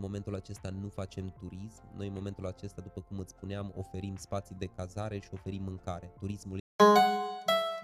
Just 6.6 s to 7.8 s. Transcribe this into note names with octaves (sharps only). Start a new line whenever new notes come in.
G#3
F#5
E5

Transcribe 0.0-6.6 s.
momentul acesta nu facem turism, noi în momentul acesta, după cum îți spuneam, oferim spații de cazare și oferim mâncare. Turismul